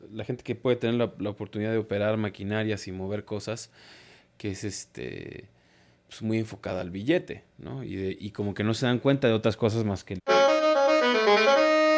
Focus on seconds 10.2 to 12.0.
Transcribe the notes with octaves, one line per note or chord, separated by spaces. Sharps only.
F#3 A3 C#4
D#4
D#4
C#4
D#4
B3
A3
G#3
A3
C#4
D#4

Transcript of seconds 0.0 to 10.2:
La gente que puede tener la, la oportunidad de operar maquinarias y mover cosas, que es este. Pues, muy enfocada al billete, ¿no? Y, de- y como que no se dan cuenta de otras cosas más que el